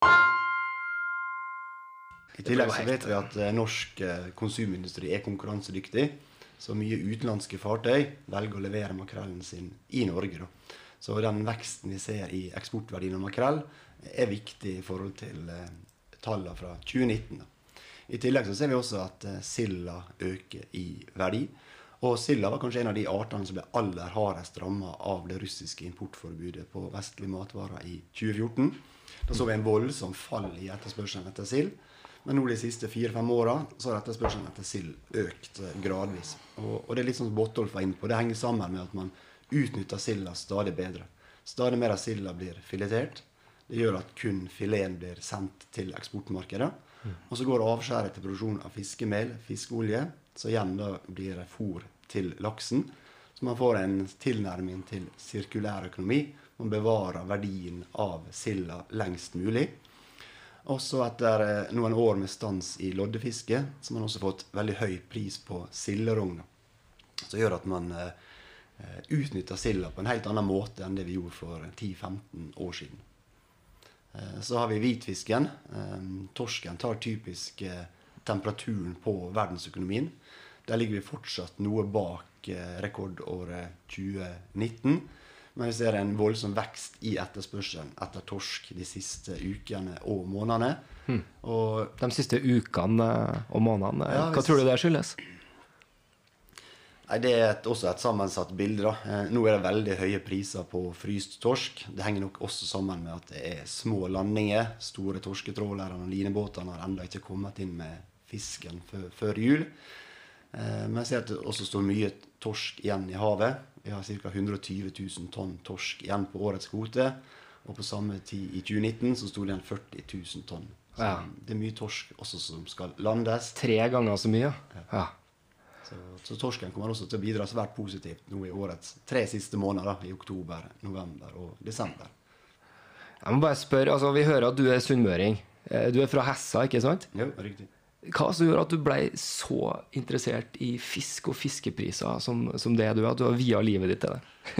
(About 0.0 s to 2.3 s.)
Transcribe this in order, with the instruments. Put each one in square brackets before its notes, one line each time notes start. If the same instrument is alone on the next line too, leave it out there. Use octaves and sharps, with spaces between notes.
[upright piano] C6 F6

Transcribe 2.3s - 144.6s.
I tillegg så vet vi at eh, norsk eh, konsumindustri er konkurransedyktig. Så mye utenlandske fartøy velger å levere makrellen sin i Norge. da. Så den veksten vi ser i eksportverdien av makrell, er viktig i forhold til eh, tallene fra 2019. da. I tillegg så ser vi også at silda øker i verdi. Og silda var kanskje en av de artene som ble aller hardest ramma av det russiske importforbudet på vestlige matvarer i 2014. Da så vi en voldsom fall i etterspørselen etter sild. Men nå de siste fire-fem åra så har etterspørselen etter sild økt eh, gradvis. Og, og det er litt sånn som Bottolf var inne på. Det henger sammen med at man utnytter silda stadig bedre. Stadig mer av silda blir filetert. Det gjør at kun fileten blir sendt til eksportmarkedet. Og så går avskjæret til produksjon av fiskemel, fiskeolje, så igjen da blir det fôr til laksen. Så man får en tilnærming til sirkulær økonomi. Man bevarer verdien av silda lengst mulig. Også etter eh, noen år med stans i loddefiske, så har man også fått veldig høy pris på silderogn. Som gjør at man eh, utnytter silda på en helt annen måte enn det vi gjorde for 10-15 år siden. Eh, Så har vi hvitfisken. Torsken tar typisk temperaturen på verdensøkonomien. Der ligger vi fortsatt noe bak eh, rekordåret 2019. Men vi ser en voldsom vekst i etterspørselen etter torsk de siste ukene og månedene. Og De siste ukene eh, og månedene. Ja, Hva hvis- tror du det skyldes? Nei, Det er et, også et sammensatt bilde. da. Eh, Nå er det veldig høye priser på fryst torsk. Det henger nok også sammen med at det er små landinger. Store torsketrålere og linebåtene har ennå ikke kommet inn med fisken før, jul. Eh, Men jeg ser at det også står mye torsk igjen i havet. Vi har ca. 120 000 tonn torsk igjen på årets kvote. Og på samme tid i 2019 så sto det igjen 40 000 tonn. Så Ja. det er mye torsk også som skal landes. Tre ganger så mye? Ja. Så, så torsken kommer også til å bidra svært positivt nå i årets tre siste måneder, i oktober, november og desember. Jeg må bare spørre, altså Vi hører at du er sunnmøring. Eh, Du er fra Hessa, ikke sant? Jo, riktig. Hva som gjorde at du ble så interessert i fisk og fiskepriser som, som det du er? At du har via livet ditt til det?